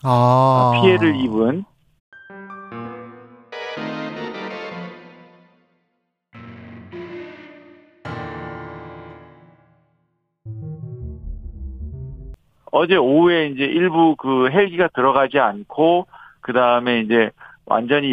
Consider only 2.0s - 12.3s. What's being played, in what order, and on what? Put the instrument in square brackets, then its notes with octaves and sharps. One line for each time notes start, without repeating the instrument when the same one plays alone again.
[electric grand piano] G6
G3
D6
A#2
B3
[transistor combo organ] G#4 A#4 B4 D5 D#5 F#5
D#3 A3 C4 D#4 F4
A#3 F#4 A4 A#4
G3 D#4 F4 A4 B4 D5
A4 C5 C#5 D#5 F5
F3 B3
[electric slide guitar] F#2 A#2 [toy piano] A#4
[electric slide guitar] F3 G#3 E4 [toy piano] F4
[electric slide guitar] D4 D#4
[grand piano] E2 A#2 D3 D#3
[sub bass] A2
D#3
B2
D2
E1
C#2
C2
D2
C3
G#1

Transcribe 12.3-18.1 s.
어제 오후에 이제 일부 그 헬기가 들어가지 않고 그 다음에 이제 완전히